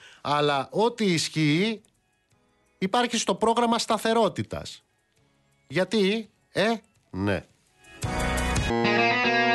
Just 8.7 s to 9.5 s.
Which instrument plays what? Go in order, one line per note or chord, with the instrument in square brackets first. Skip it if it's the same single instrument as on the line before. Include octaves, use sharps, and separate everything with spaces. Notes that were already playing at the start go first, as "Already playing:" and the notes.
Already playing: [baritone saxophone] A#2
[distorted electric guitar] G#3
A#3
B3
[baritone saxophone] B2 [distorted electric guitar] A#3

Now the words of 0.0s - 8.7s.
αλλά ό,τι ισχύει υπάρχει στο πρόγραμμα σταθερότητας. Γιατί, ε, ναι.